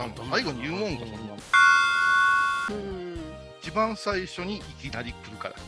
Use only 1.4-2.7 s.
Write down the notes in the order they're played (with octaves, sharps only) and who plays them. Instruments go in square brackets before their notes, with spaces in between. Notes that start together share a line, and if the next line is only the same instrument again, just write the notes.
[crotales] C#6 F6 F#6 C7